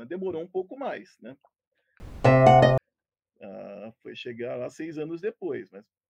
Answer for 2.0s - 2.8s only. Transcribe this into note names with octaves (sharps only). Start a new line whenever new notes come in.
C3 E5
F#5
D#5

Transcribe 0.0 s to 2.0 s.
Né? Demorou um pouco mais, né?